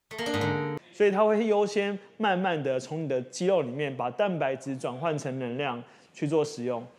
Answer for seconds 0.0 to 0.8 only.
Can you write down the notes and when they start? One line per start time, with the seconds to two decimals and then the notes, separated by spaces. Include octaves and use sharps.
0.11 A3
0.18 A#3
0.26 D4
0.34 G#2
0.41 D3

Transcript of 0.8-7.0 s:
所以它会优先慢慢的从你的肌肉里面把蛋白质转换成能量去做使用。